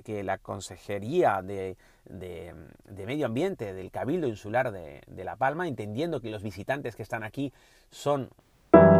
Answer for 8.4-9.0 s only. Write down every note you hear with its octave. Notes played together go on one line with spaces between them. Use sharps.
F#2 E3 G3 E4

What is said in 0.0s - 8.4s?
que la Consejería de, Medio Ambiente del Cabildo Insular de, La Palma, entendiendo que los visitantes que están aquí son